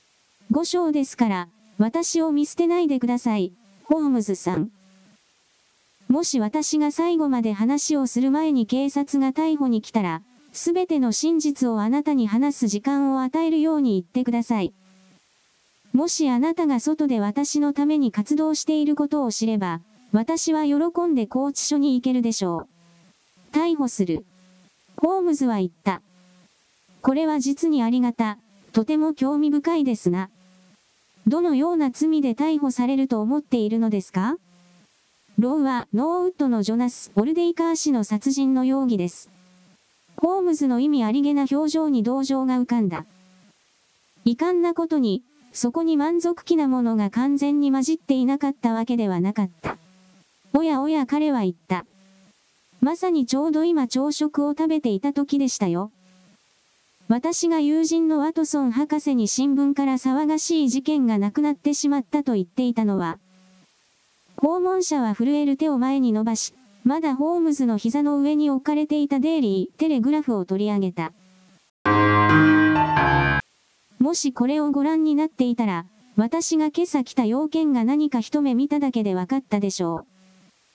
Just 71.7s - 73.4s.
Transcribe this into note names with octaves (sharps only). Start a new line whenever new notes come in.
G#2
D#3
A5
C#2